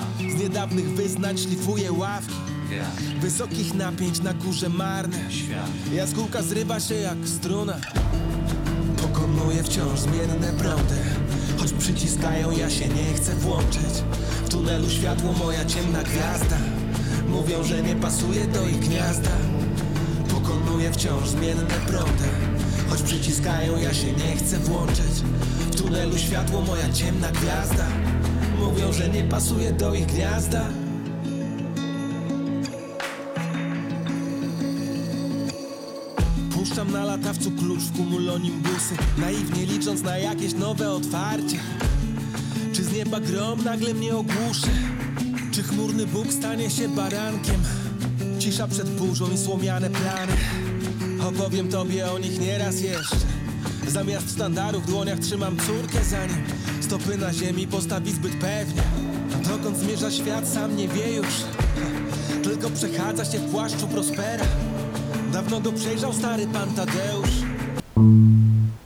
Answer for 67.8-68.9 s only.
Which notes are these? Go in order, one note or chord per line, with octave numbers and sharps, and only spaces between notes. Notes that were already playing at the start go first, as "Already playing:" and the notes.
A2